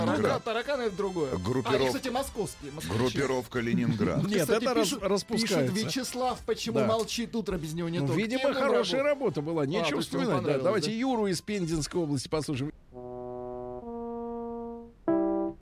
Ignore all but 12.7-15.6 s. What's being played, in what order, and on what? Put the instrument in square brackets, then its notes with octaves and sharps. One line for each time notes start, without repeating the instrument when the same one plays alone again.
[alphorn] B2
A#3
[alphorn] G3 [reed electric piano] E4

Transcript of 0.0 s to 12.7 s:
оттуда. Таракан, таракан это другое. Группиров- А, и, кстати, московские. москвичи. Группировка Ленинград. Нет, Кстати, это пишут, распускается. Пишет Вячеслав, почему Да. молчит утро без него не Ну, то. видимо, хорошая работа была. Нечего то есть ему вспоминать. Да, давайте да? Юру из Пензенской области послушаем.